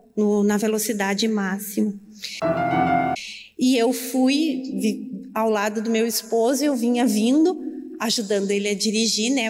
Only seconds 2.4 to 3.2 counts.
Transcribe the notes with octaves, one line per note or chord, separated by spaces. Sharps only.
F2 C3 E3 E5
F5
F2 C3 E3 F#5
F5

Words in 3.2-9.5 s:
E eu fui vi, ao lado do meu esposo, eu vinha vindo, ajudando ele a dirigir, né?